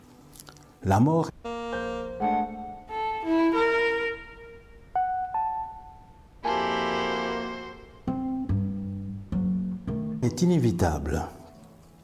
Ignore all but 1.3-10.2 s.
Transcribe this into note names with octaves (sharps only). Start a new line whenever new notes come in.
A#3
A#1 C5 G6
G#3 A3 D4 F#5
A4
E4
A#4
F#5
A5
F2 A#3 E4 F#4 G4 C5 G#5 A5
C4
G2
F#1 F#3
D#3 A3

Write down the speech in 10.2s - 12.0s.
est inévitable.